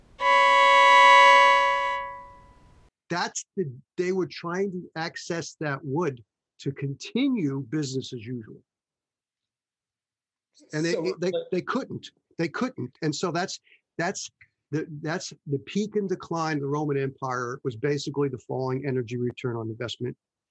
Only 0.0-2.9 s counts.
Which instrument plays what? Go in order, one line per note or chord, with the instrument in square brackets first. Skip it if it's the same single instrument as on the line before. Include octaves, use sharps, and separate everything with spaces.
[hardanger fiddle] C#5 B5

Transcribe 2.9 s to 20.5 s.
that's the they were trying to access that wood to continue business as usual. And they, so, they, they couldn't. They couldn't. And so that's that's the that's the peak and decline of the Roman Empire was basically the falling energy return on investment